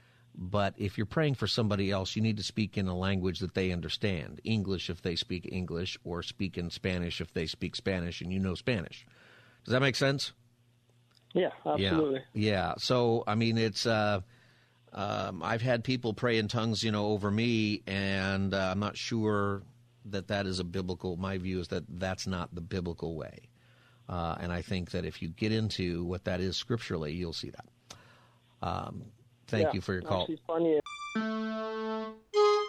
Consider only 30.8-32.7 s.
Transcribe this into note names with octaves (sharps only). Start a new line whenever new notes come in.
D6
A3
G#4 C6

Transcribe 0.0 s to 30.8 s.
But if you're praying for somebody else, you need to speak in a language that they understand English if they speak English, or speak in Spanish if they speak Spanish and you know Spanish. Does that make sense? Yeah, absolutely. Yeah. Yeah. So, I mean, it's, uh, um, I've had people pray in tongues, you know, over me, and uh, I'm not sure that that is a biblical, my view is that that's not the biblical way. Uh, and I think that if you get into what that is scripturally, you'll see that. Um, thank Yeah, you for your call. Actually, funny.